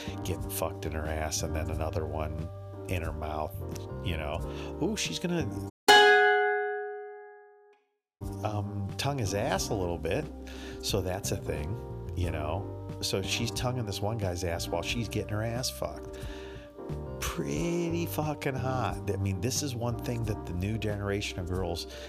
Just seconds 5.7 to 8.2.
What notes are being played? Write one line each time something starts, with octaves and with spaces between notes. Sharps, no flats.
G#4 F#5 G#5